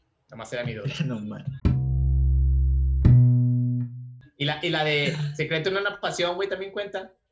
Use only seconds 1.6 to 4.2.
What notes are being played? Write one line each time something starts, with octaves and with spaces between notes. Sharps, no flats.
C2
B2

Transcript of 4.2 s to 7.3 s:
Y la, y la de Secreto en una pasión, güey, también cuenta.